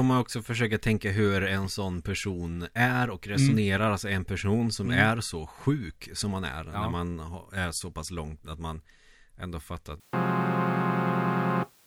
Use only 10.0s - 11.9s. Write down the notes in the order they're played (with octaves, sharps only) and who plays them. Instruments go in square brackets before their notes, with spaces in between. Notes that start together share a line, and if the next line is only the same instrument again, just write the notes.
[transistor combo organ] C3 F3 F#3 G#3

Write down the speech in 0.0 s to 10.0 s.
man också försöka tänka hur en sån person är och resonerar. Alltså en person som Mm. är så sjuk som man är. Ja. När man är så pass långt att man ändå fattat